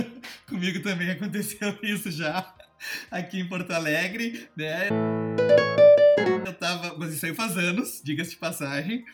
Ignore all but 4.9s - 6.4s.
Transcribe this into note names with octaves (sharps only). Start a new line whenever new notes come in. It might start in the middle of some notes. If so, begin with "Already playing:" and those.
Already playing: A2 E3 A3 A4
B4
D5
C#5
D5
D5
G#2 F#3 A3 G#4
F#4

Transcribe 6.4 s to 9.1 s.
Eu tava. Mas isso aí faz anos, diga-se de passagem.